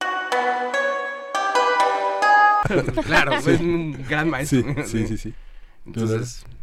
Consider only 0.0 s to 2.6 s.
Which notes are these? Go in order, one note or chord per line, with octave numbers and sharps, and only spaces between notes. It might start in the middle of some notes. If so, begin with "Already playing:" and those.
F#4
B3
C#5
G4
B4
G3
G#4